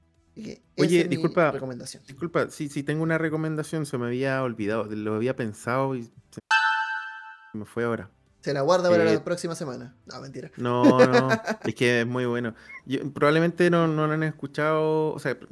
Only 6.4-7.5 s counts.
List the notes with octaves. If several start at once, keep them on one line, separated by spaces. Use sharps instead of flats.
A5 E6 F#6 G6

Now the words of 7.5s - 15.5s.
me fue ahora. Se la guarda para Eh, la próxima semana. No, mentira. No, no, es que es muy bueno. Yo- probablemente no, no lo han escuchado, o sea,